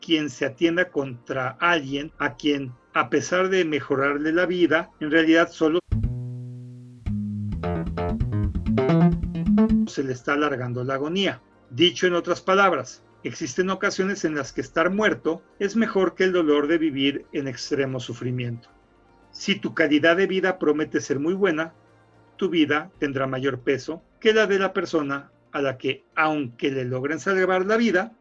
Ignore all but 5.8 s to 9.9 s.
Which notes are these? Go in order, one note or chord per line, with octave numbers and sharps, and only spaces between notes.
A2
B2
G#2
E2
F2
E2
E2
F2
A2
B2
G#2
F2
F2
A2
C3
E3
F3
F3
F3
E3
G#3
A3
A3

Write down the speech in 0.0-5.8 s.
quien se atienda contra alguien a quien, a pesar de mejorarle la vida, en realidad solo